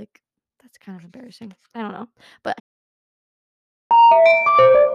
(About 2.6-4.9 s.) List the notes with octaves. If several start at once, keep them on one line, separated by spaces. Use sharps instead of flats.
A#5
E5
D7
D6
C5
D5